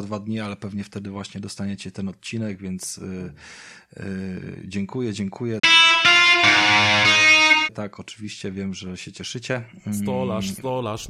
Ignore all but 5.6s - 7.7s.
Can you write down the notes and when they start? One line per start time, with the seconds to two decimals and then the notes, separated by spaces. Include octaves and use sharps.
5.64 E4
6.05 F4
6.44 G#2
7.05 D#4